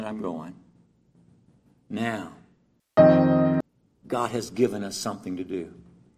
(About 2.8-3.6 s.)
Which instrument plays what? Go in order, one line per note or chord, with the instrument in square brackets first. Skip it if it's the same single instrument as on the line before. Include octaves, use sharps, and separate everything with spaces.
[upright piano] F2 D#3 C4 D#5